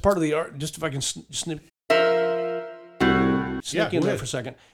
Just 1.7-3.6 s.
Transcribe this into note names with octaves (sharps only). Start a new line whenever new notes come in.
F3 A#4 E5
C2 A2 F#4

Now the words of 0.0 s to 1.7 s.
part of the art. Just if I can sn- snip,